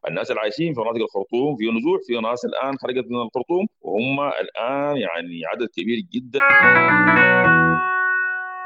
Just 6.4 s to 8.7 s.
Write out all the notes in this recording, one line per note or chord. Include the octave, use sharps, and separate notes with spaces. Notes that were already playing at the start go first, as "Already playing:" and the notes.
Already playing: C#4
G#4
B2 F#3 F#4
E4
B1 D4
E4
B2 F#3 F#4
E2 F#4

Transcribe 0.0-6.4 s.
الناس اللي عايشين في مناطق الخرطوم في نزوح. في ناس الآن خرجت من الخرطوم وهم الآن يعني عدد كبير جدا.